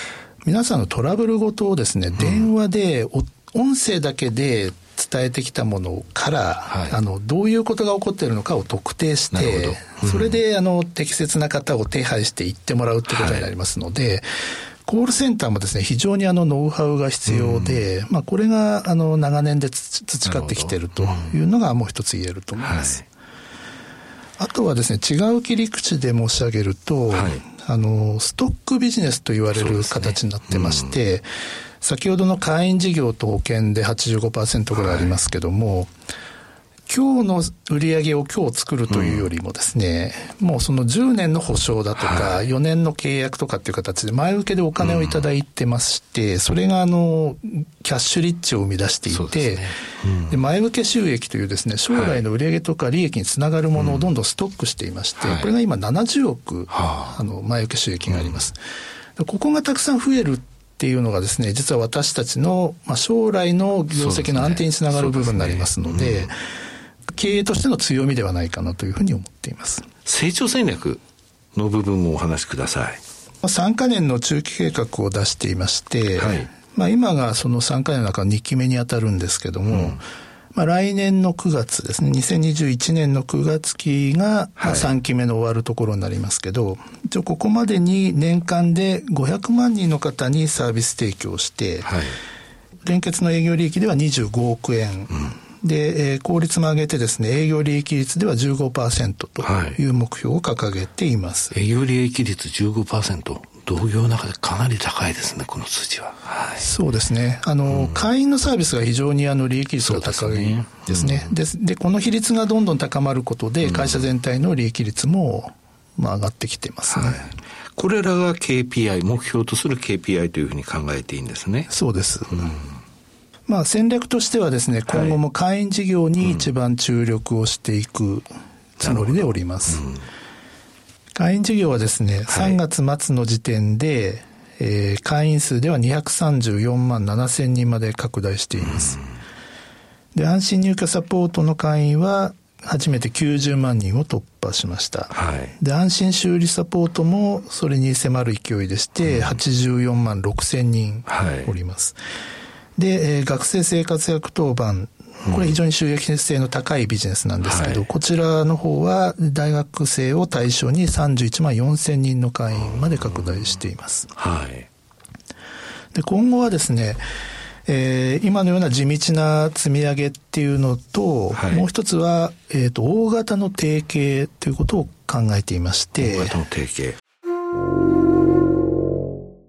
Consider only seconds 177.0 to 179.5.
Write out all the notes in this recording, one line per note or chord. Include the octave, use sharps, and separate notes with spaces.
F4
F#1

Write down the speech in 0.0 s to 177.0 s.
皆さんのトラブルごとをですね、電話でお、音声だけで伝えてきたものから、はい。あの、どういうことが起こっているのかを特定して、ど。うん。それで、あの、適切な方を手配して行ってもらうってことになりますので、コールセンターもですね、非常にあの、ノウハウが必要で、まあ、これが、あの、長年でつ培ってきてるというのがもう一つ言えると思います。はい。あとはですね、違う切り口で申し上げると、はい。あの、ストックビジネスと言われる形になってまして、先ほどの会員事業と保険で85%ぐらいありますけども、今日の売り上げを今日作るというよりもですね、もうその10年の保証だとか、は4年の契約とかっていう形で前受けでお金をいただいてまして、それがあの、キャッシュリッチを生み出していて、で前受け収益というですね、将来の売上とか利益につながるものをどんどんストックしていまして、はい。これが今70億、はあ。あの、前受け収益があります。でここがたくさん増えるっていうのがですね、実は私たちの、まあ、将来の業績の安定につながる部分になりますので、経営としての強みではないかなというふうに思っています。成長戦略の部分もお話しください。まあ3カ年の中期計画を出していまして、はい まあ、今がその3カ年の中の2期目に当たるんですけども、まあ、来年の9月ですね、2021年の9月期がまあはい3期目の終わるところになりますけど、一応ここまでに年間で500万人の方にサービス提供して、はい。連結の営業利益では25億円。で、えー効率も上げてですね、営業利益率では15%と いう目標を掲げています。営業利益率15%。同業の中でかなり高いですね、この数字は。はい、そうですね。あの、うん、会員のサービスが非常にあの利益率が高いですね。で、ねうん、でこの比率がどんどん高まることで、会社全体の利益率も、まあ、上がってきてますね。はい これらが KPI、目標とする KPI というふうに考えていいんですね。そうです。うん、まあ戦略としてはですね、今後も会員事業に一番注力をしていくつもりでおります。うん、会員事業はですね、3月末の時点で、えー、会員数では234万7千人まで拡大しています。で、安心入居サポートの会員は初めて90万人を突破しました。はい、で、安心修理サポートもそれに迫る勢いでして、84万6千人 おります。はい、で、えー、学生生活役当番、これ非常に収益性の高いビジネスなんですけど、はい、こちらの方は大学生を対象に31万4千人の会員まで拡大しています。はい。で、今後はですね、えー、今のような地道な積み上げっていうのと、はい、もう一つは、えっ、ー、と、大型の提携ということを考えていまして、大型の提携。